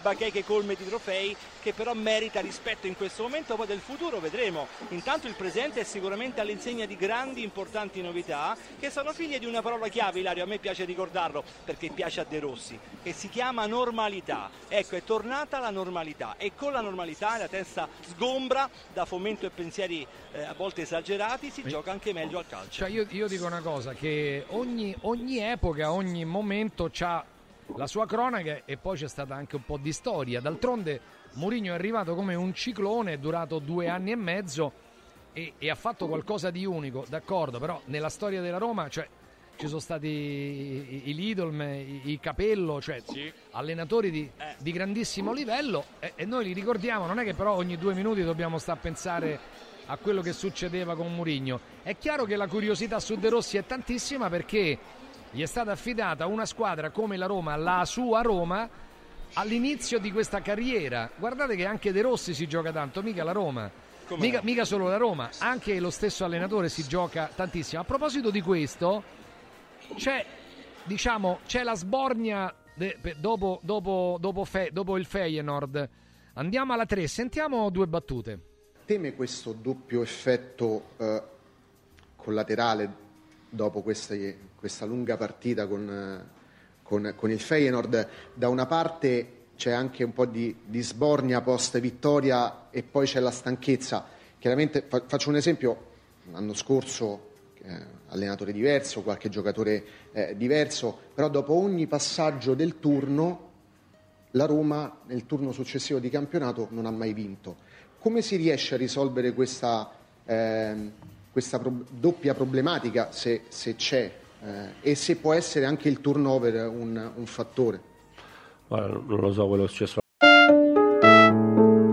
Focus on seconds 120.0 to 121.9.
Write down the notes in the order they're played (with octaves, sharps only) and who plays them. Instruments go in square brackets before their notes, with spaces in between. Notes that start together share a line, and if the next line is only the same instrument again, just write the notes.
[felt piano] D4 [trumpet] F5
[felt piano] D4
G#4
[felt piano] A2 [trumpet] E5
[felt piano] A2
A3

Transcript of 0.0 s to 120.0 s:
bacheche colme di trofei, che però merita rispetto in questo momento, poi del futuro vedremo. Intanto il presente è sicuramente all'insegna di grandi importanti novità che sono figlie di una parola chiave, Ilario, a me piace ricordarlo perché piace a De Rossi, che si chiama normalità. Ecco, è tornata la normalità e con la normalità la testa sgombra da fomento e pensieri eh, a volte esagerati, si gioca anche meglio al calcio. Cioè io, io dico una cosa, che ogni, ogni epoca, ogni momento ha la sua cronaca e poi c'è stata anche un po' di storia. D'altronde Mourinho è arrivato come un ciclone, è durato due anni e mezzo e, e ha fatto qualcosa di unico, d'accordo, però nella storia della Roma cioè, ci sono stati i, i Lidl, i, i Capello, cioè allenatori di, di grandissimo livello e, e noi li ricordiamo, non è che però ogni due minuti dobbiamo stare a pensare a quello che succedeva con Mourinho. È chiaro che la curiosità su De Rossi è tantissima perché gli è stata affidata una squadra come la Roma, la sua Roma, all'inizio di questa carriera. Guardate che anche De Rossi si gioca tanto, mica la Roma. Mica, mica solo la Roma, anche lo stesso allenatore si gioca tantissimo. A proposito di questo, c'è, diciamo, c'è la sbornia de- pe- dopo, dopo, dopo, Fe- dopo il Feyenoord. Andiamo alla 3, sentiamo due battute. Teme questo doppio effetto eh, collaterale dopo queste- questa lunga partita con, eh, con- con il Feyenoord? Da una parte c'è anche un po' di, di sbornia post vittoria e poi c'è la stanchezza. Chiaramente fa- faccio un esempio, l'anno scorso eh, allenatore diverso, qualche giocatore eh, diverso, però dopo ogni passaggio del turno la Roma nel turno successivo di campionato non ha mai vinto. Come si riesce a risolvere questa, ehm, questa pro- doppia problematica, se, se c'è, eh, e se può essere anche il turnover un, un fattore? Guarda, non lo so quello che è successo